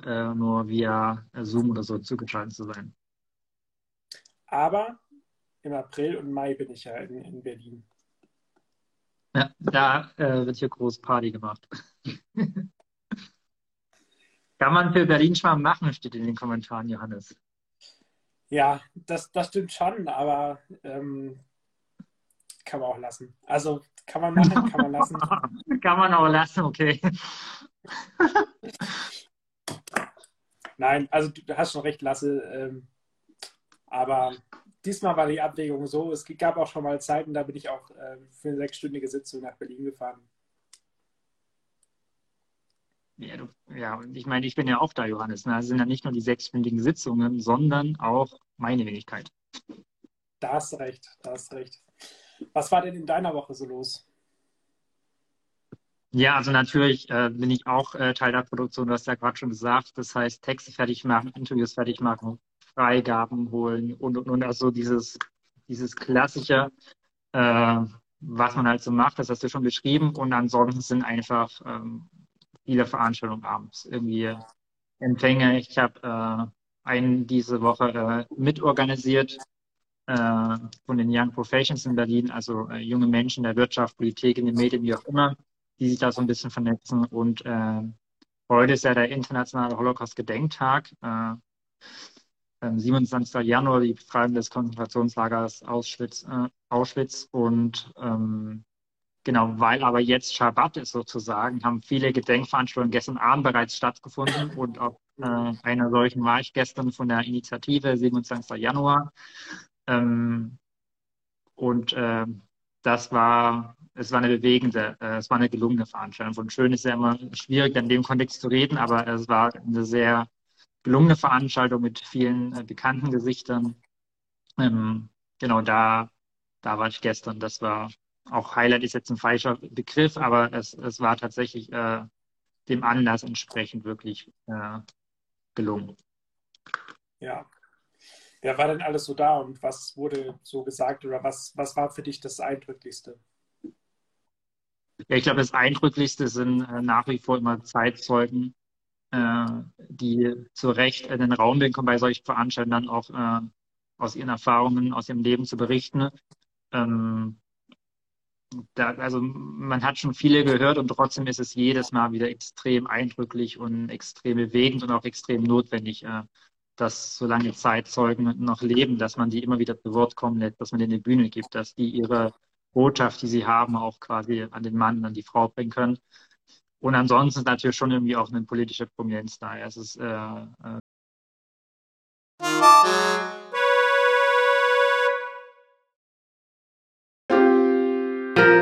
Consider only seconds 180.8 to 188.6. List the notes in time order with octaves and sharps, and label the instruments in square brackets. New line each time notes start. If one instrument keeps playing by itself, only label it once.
[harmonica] D#3 F4
D#5 A5 D6
F#3 G#3
[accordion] B4 C#5
[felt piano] C4 F4 G4
[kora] F3 A#4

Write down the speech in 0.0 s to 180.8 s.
äh, nur via Zoom oder so zugeschaltet zu sein. Aber im April und Mai bin ich ja in, in Berlin. Ja, da äh, wird hier groß Party gemacht. Kann man für Berlin Schwarm machen, steht in den Kommentaren, Johannes. Ja, das, das stimmt schon, aber ähm, kann man auch lassen. Also kann man machen, kann man lassen. kann man auch lassen, okay. Nein, also du hast schon recht, Lasse. Ähm, aber diesmal war die Abwägung so, es gab auch schon mal Zeiten, da bin ich auch äh, für eine sechsstündige Sitzung nach Berlin gefahren. Ja, du, ja, und ich meine, ich bin ja auch da, Johannes. Ne? Das sind ja nicht nur die sechsstündigen Sitzungen, sondern auch meine Wenigkeit. Da hast du recht, da hast recht. Was war denn in deiner Woche so los? Ja, also natürlich äh, bin ich auch äh, Teil der Produktion, du hast ja gerade schon gesagt. Das heißt, Texte fertig machen, Interviews fertig machen, Freigaben holen und, und, und also dieses, dieses klassische, äh, was man halt so macht, das hast du schon beschrieben. Und ansonsten sind einfach ähm, viele Veranstaltungen abends. Irgendwie Empfänge. Ich habe äh, einen diese Woche äh, mitorganisiert äh, von den Young Professions in Berlin, also äh, junge Menschen der Wirtschaft, Politik, in den Medien, wie auch immer, die sich da so ein bisschen vernetzen. Und äh, heute ist ja der internationale Holocaust-Gedenktag. Äh, 27. Ähm, Januar die Befreiung des Konzentrationslagers Auschwitz, äh, Auschwitz und ähm, genau, weil aber jetzt Schabbat ist sozusagen, haben viele Gedenkveranstaltungen gestern Abend bereits stattgefunden und auf äh, einer solchen war ich gestern von der Initiative 27. Januar. Ähm, und äh, das war, es war eine bewegende, äh, es war eine gelungene Veranstaltung. Von schön ist ja immer schwierig, in dem Kontext zu reden, aber es war eine sehr gelungene Veranstaltung mit vielen äh, bekannten Gesichtern. Ähm, genau, da, da war ich gestern. Das war auch Highlight ist jetzt ein falscher Begriff, aber es, es war tatsächlich äh, dem Anlass entsprechend wirklich äh, gelungen. Ja. Wer war denn alles so da und was wurde so gesagt oder was, was war für dich das Eindrücklichste? Ja, ich glaube, das Eindrücklichste sind äh, nach wie vor immer Zeitzeugen, die zu Recht in den Raum bekommen, bei solchen Veranstaltungen dann auch äh, aus ihren Erfahrungen, aus ihrem Leben zu berichten. Ähm, da, also man hat schon viele gehört und trotzdem ist es jedes Mal wieder extrem eindrücklich und extrem bewegend und auch extrem notwendig, äh, dass solange Zeitzeugen noch leben, dass man die immer wieder zu Wort kommen lässt, dass man denen eine Bühne gibt, dass die ihre Botschaft, die sie haben, auch quasi an den Mann, an die Frau bringen können. Und ansonsten ist natürlich schon irgendwie auch eine politische Prominenz da. Es ist äh, äh